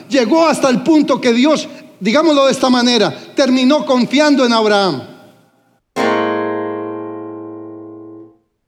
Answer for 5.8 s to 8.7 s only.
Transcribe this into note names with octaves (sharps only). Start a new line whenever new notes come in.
A2 G#3 A#3 C4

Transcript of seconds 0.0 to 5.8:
Llegó hasta el punto que Dios, digámoslo de esta manera, terminó confiando en Abraham.